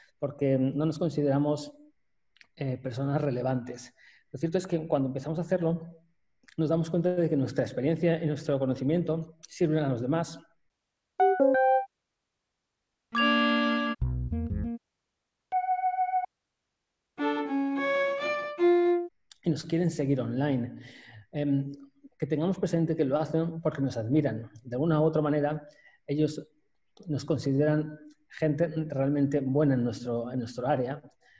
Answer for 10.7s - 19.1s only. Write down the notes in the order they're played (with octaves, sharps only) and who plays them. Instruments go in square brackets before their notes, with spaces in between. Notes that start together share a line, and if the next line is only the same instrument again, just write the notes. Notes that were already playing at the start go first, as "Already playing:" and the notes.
[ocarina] G4 [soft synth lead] F#5
[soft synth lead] C#4 [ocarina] C5
[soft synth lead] G5
[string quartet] A#3 D4 [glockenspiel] D6 G#6 F7
[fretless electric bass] B1 B2
E2 A#3
G#1 E2 G#2
A#3
[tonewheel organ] F#5
[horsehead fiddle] D4 A4
C#4
C#5
D5
F4